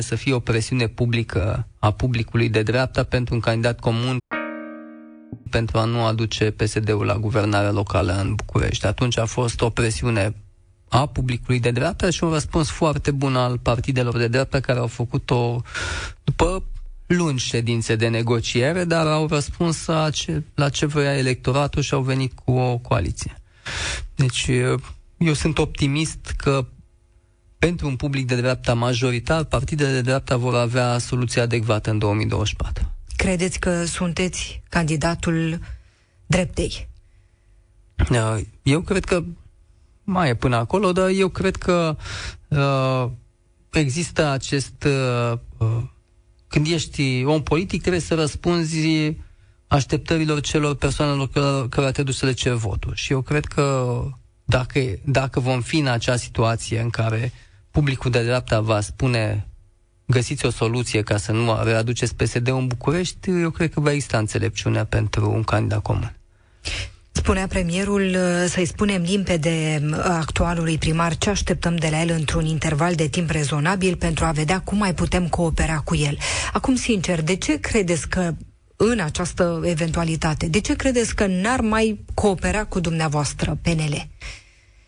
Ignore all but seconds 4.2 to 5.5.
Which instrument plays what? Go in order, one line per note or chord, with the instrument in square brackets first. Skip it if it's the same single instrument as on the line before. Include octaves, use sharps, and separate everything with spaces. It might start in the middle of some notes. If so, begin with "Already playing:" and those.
[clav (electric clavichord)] A#3 D#4 C#5 D5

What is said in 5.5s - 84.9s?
pentru a nu aduce PSD-ul la guvernarea locală în București. Atunci a fost o presiune a publicului de dreapta și un răspuns foarte bun al partidelor de dreapta care au făcut-o după lungi ședințe de negociere, dar au răspuns la ce, la ce vrea electoratul și au venit cu o coaliție. Deci eu sunt optimist că pentru un public de dreapta majoritar, partidele de dreapta vor avea soluția adecvată în 2024. Credeți că sunteți candidatul dreptei? Uh, eu cred că mai e până acolo, dar eu cred că uh, există acest... Uh, uh, când ești om politic, trebuie să răspunzi așteptărilor celor persoanelor care, care te duci să le cer votul. Și eu cred că dacă, dacă vom fi în acea situație în care publicul de dreapta va spune găsiți o soluție ca să nu readuceți PSD-ul în București, eu cred că va exista înțelepciune pentru un candidat comun. Spunea premierul să-i spunem limpede actualului primar ce așteptăm de la el într-un interval de timp rezonabil pentru a vedea cum mai putem coopera cu el. Acum, sincer, de ce credeți că în această eventualitate, de ce credeți că n-ar mai coopera cu dumneavoastră PNL?